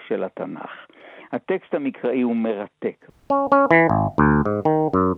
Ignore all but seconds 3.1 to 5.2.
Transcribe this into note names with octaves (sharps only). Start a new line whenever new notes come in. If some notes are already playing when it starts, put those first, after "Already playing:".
C#4
C#4
E3
G#1
D2
G#2
D#3
F#2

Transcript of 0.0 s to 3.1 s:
של התנ"ך. הטקסט המקראי הוא מרתק,